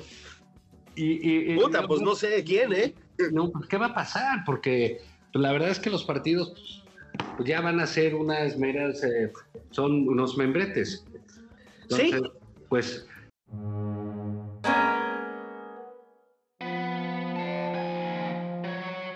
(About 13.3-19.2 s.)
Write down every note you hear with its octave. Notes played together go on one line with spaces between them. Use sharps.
G#2
G#3 A#3 B3 C#4
F3 B3
F#5 A5
D#2 G#5
F#3 C#5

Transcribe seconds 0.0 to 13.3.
Y, Puta, pues no sé quién, ¿eh? No, pues ¿qué va a pasar? Porque pues, la verdad es que los partidos pues, ya van a ser unas meras, eh, son unos membretes. sí. Pues,